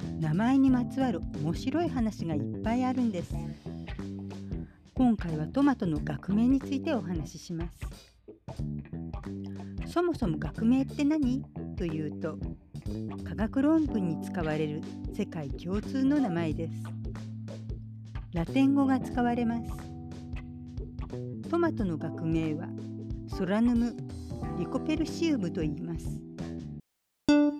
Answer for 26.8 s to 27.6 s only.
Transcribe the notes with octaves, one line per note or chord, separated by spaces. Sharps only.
D4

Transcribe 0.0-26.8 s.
名前にまつわる面白い話がいっぱいあるんです。今回はトマトの学名についてお話しします。そもそも学名って何？というと科学論文に使われる世界共通の名前です。ラテン語が使われます。トマトの学名はソラヌム・リコペルシウムと言います。